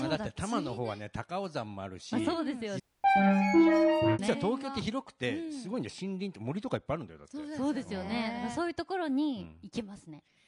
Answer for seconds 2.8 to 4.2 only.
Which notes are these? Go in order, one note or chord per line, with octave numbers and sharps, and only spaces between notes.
G5
G3
G#5
C#7
E4
D#5
A#5
A2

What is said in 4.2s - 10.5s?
実は東京って広くて、うんすごいんで森林って森とかいっぱいあるんだよだってそうだよそうですよね。そういうところに行けますね。